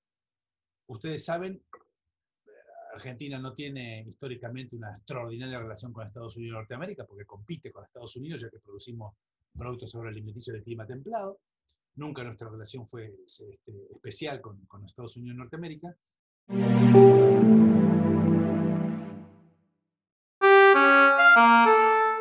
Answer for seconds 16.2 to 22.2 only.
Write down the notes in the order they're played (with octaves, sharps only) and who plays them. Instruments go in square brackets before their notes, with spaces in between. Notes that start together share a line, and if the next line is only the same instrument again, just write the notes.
[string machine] B2 G3 A#3
[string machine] A2 [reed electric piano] G4
[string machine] G2 E3 [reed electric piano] A3
[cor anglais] G4
C#4
F5
A#3
A4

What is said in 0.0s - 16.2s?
ustedes saben, Argentina no tiene históricamente una extraordinaria relación con Estados Unidos y Norteamérica porque compite con Estados Unidos ya que producimos productos agroalimenticios de clima templado. Nunca nuestra relación fue este, especial con, con, Estados Unidos y Norteamérica.